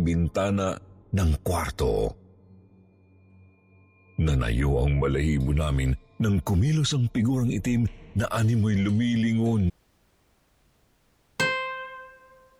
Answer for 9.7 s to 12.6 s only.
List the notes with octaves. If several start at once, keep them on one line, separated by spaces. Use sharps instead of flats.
C5